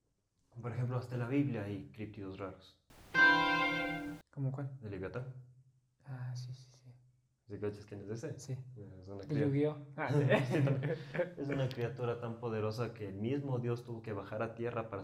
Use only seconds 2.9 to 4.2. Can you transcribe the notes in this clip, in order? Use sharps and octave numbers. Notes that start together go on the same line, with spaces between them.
E3 D4 C5 F5 G5 B5 G6